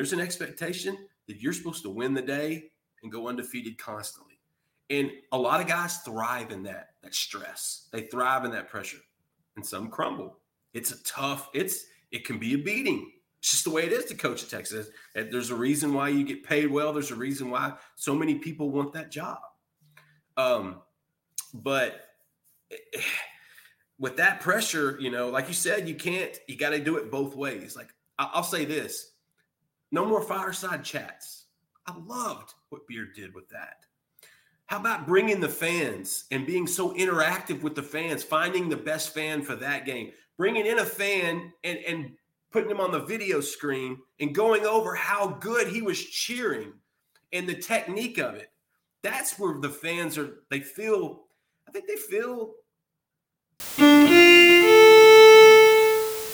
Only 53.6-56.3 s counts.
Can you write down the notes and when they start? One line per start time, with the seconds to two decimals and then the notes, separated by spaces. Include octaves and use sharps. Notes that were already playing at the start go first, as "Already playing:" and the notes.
53.79 D4
54.09 F4
54.65 A4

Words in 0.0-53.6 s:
there's an expectation that you're supposed to win the day and go undefeated constantly. And a lot of guys thrive in that that stress. They thrive in that pressure, and some crumble. It's a tough. It's it can be a beating. It's just the way it is to coach at Texas. There's a reason why you get paid well. There's a reason why so many people want that job. Um, but with that pressure, you know, like you said, you can't. You got to do it both ways. Like I'll say this: no more fireside chats. I loved what Beard did with that. How about bringing the fans and being so interactive with the fans, finding the best fan for that game, bringing in a fan and, and putting him on the video screen and going over how good he was cheering and the technique of it. That's where the fans are, they feel, I think they feel,